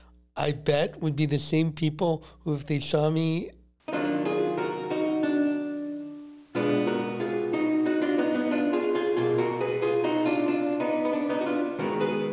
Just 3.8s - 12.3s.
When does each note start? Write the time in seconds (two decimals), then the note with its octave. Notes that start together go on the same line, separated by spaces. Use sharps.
3.88 D#4
3.92 D#3 F#3 A#3 D4 F4
4.25 F4 G#4
4.58 F#4 A#4
4.90 D#4 F#4
5.23 D4
6.55 B2 G#3 B3 D4 F4
6.87 F#4 A#4
7.20 F4 G#4
7.53 D#4 F#4
7.86 D#4 F#4
8.02 D4 F4
8.18 B3 D#4
8.34 B3 D#4
8.51 D4 F4
8.73 F4 G#4
8.95 F4 G#4
9.17 B2 A#3 F4 G#4
9.38 F#4 A#4
9.61 G#4 B4
9.82 F4 G#4
10.04 D#4 F#4
10.26 D4 F4
10.48 D4 F4
10.80 B3 D#4
11.05 B3
11.13 D4
11.29 B3 D#4
11.41 F#4
11.46 D4 F4
11.79 D#3 G#3 B3 F#4 A#4
12.00 G#4 B4